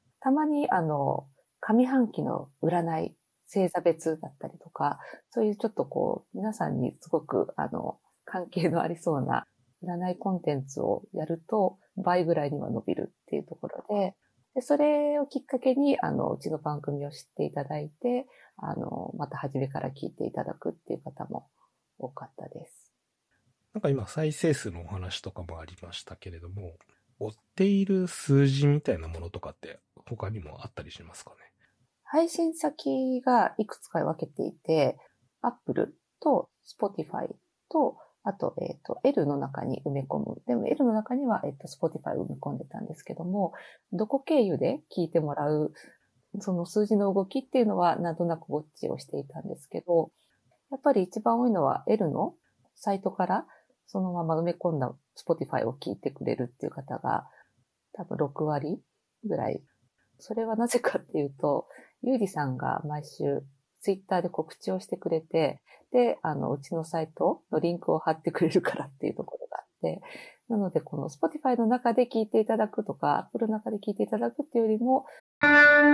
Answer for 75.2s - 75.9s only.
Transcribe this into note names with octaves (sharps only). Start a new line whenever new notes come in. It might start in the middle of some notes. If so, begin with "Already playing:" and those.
D4